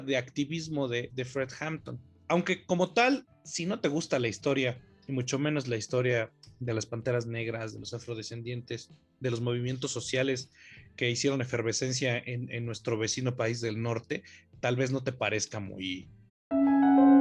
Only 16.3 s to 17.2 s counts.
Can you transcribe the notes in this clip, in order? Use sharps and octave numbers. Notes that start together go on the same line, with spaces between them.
C#4 E5
G#5
F#5
C5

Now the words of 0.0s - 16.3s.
de activismo de, de Fred Hampton aunque como tal, si no te gusta la historia y mucho menos la historia de las panteras negras, de los afrodescendientes, de los movimientos sociales que hicieron efervescencia en, nuestro vecino país del norte, tal vez no te parezca muy,